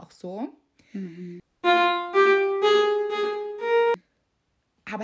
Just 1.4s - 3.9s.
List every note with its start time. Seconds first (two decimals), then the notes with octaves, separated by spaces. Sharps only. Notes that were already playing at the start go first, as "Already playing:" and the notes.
1.65 F4
2.13 G4
2.62 G#4
3.11 G#4
3.60 A#4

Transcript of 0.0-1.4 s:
auch so.